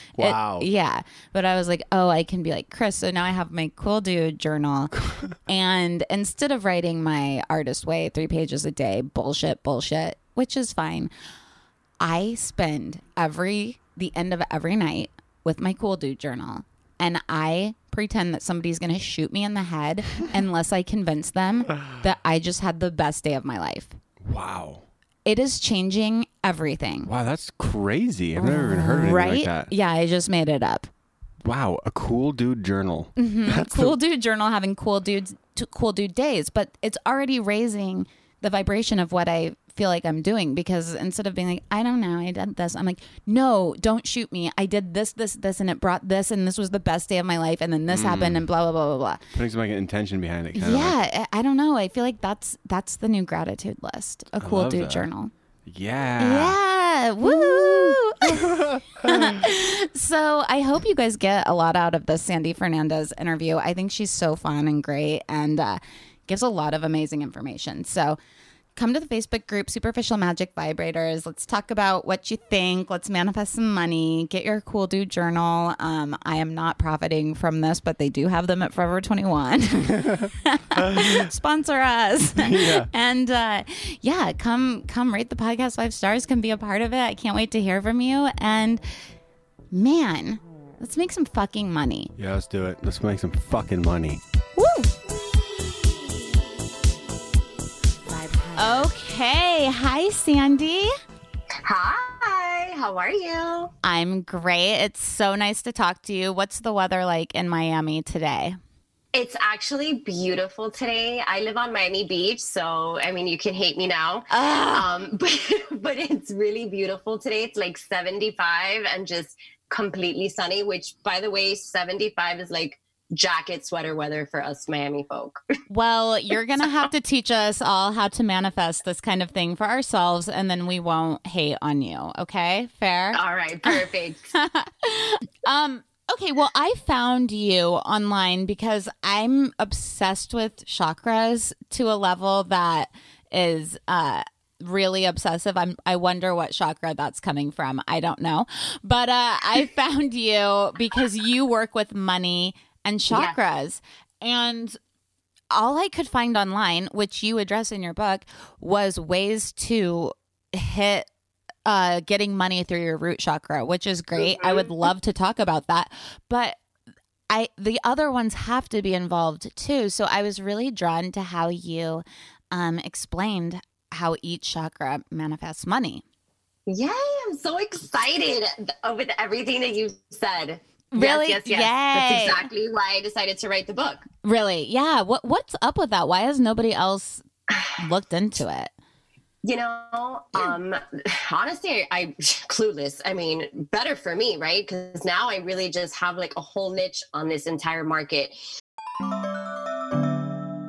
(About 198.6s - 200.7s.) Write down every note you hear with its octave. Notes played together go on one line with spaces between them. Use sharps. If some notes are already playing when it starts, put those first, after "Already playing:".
A5
B5
C6
G3 C4 D6
E5 E6
D5 D6
F#6
E6
D6
E5 E6
E6
D3 F#3 B3 D4 D5 D6
E5 E6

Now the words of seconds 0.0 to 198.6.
it- Wow. yeah. But i was like oh i can be like chris. So now i have my cool dude journal. And instead of writing my artist way three pages a day bullshit bullshit which is fine i spend every the end of every night with my cool dude journal. And i pretend that somebody's going to shoot me in the head unless i convince them that i just had the best day of my life. Wow. It is changing everything. Wow, that's crazy. I've never even heard of anything right? like that. Yeah, I just made it up. Wow, a cool dude journal. Mm-hmm. Cool dude journal having cool dudes, cool dude days, but it's already raising the vibration of what I feel like I'm doing because instead of being like, I don't know, I did this, I'm like, no, don't shoot me. I did this, this, this, and it brought this, and this was the best day of my life, and then this happened, and blah blah blah blah blah. Putting some like intention behind it. Kind Of like, Yeah, I don't know. I feel like that's that's the new gratitude list. A cool dude that. journal. yeah. Yeah. Woo! so I hope you guys get a lot out of the Sandy Fernandez interview. I think she's so fun and great and uh, gives a lot of amazing information. So come to the Facebook group, Superficial Magic Vibrators. Let's talk about what you think. Let's manifest some money. Get your cool dude journal. Um, I am not profiting from this, but they do have them at Forever 21. Sponsor us. And uh, yeah, come come rate the podcast five stars. Come be a part of it. I can't wait to hear from you. And man, let's make some fucking money. Yeah, let's do it. Let's make some fucking money. Woo! Okay. Hi, Sandy. Hi, how are you? I'm great. It's so nice to talk to you. What's the weather like in Miami today? It's actually beautiful today. I live on Miami Beach, so I mean, you can hate me now. Um, but but it's really beautiful today. It's like 75 and just completely sunny, which by the way, 75 is like jacket sweater weather for us Miami folk. Well, you're going to have to teach us all how to manifest this kind of thing for ourselves, and then we won't hate on you. Okay? Fair? All right, perfect. Um, okay, well, I found you online because I'm obsessed with chakras to a level that is uh really obsessive. I'm I wonder what chakra that's coming from. I don't know. But uh I found you because you work with money and chakras. And all I could find online, which you address in your book, was ways to hit uh, getting money through your root chakra, which is great. I would love to talk about that, but I the other ones have to be involved too. So I was really drawn to how you um, explained how each chakra manifests money. Yay, I'm so excited with everything that you said. Really? Yes, yes, yes. That's exactly why I decided to write the book. Really? Yeah. What What's up with that? Why has nobody else looked into it? You know, um, honestly, I, I clueless. I mean, better for me, right? Because now I really just have like a whole niche on this entire market.